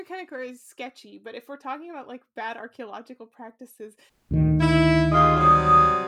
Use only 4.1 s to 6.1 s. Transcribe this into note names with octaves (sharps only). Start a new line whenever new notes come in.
D2 A2 D#3
E4
D#2 G#3 F4 D#6
C3 F#3 G3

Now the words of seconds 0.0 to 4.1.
Kanekura is sketchy, but if we're talking about like bad archaeological practices,